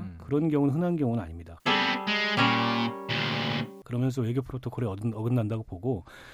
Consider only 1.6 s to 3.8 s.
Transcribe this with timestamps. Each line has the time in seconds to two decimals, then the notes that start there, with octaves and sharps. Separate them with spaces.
1.66 G3 B3 C4 G#4 A4
2.07 G#3
2.37 A#2 G3 C#4 A#4
3.09 D2 A#2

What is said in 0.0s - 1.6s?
음. 그런 경우는 흔한 경우는 아닙니다.